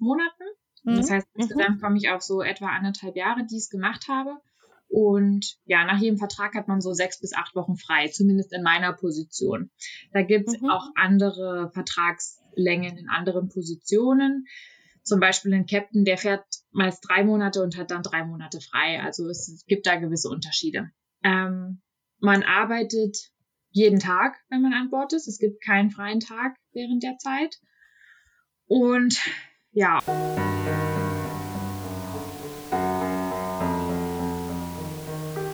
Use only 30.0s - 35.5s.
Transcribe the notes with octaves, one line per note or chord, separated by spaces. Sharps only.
D#3 F#4
G2
D#3
G2
G2
G2
F#2
D3
D3
F#2 F#4
F#2
F#2
F2
F2
F2
F2
D#3
D#3
G4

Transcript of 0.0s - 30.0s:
Monaten. Mhm. Das heißt, insgesamt komme ich auf so etwa anderthalb Jahre, die ich es gemacht habe. Und ja, nach jedem Vertrag hat man so sechs bis acht Wochen frei, zumindest in meiner Position. Da gibt es mhm. auch andere Vertragslängen in anderen Positionen zum Beispiel ein Captain, der fährt meist drei Monate und hat dann drei Monate frei. Also es gibt da gewisse Unterschiede. Ähm, man arbeitet jeden Tag, wenn man an Bord ist. Es gibt keinen freien Tag während der Zeit. Und ja,